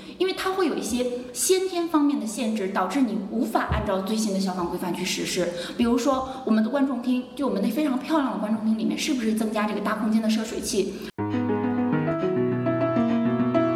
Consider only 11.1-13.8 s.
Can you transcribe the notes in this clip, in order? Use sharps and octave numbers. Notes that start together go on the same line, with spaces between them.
G#2
B3
G#3
B3
B3
D#3
E4
F#3
B2
B2
E4
E4
A#3
A#3
B2
B2
E4